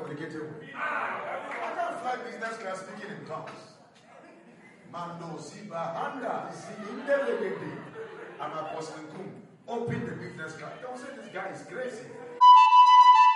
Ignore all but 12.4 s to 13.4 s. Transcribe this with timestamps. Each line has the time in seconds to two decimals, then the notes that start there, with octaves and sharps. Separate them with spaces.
12.41 B5
12.55 A5
12.71 B5
12.85 B5
13.00 B5
13.14 A5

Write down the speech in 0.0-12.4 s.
communicating with? Ah, I can't fly business class speaking in tongues. Mando Ziba Handa. I'm a Apostle Kum. Open the business class. Don't say this guy is crazy.